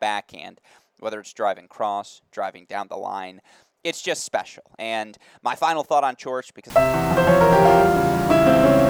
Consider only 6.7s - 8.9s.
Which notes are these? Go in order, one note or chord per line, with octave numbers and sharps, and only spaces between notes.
C3 E5
E2
F3
C5
F3 C#5
E2 A#4
G4
E2 F4
G3
C#3
G3
C#3 E4
C#2 C4
C#3 C#4